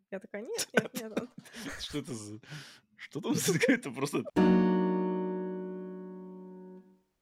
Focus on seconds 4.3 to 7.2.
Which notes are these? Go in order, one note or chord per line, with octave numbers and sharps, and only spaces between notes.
F#3 A#3 D4 D#4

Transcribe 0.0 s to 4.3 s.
Я такая, нет, нет, нет. Что это за... Что там за какое-то просто...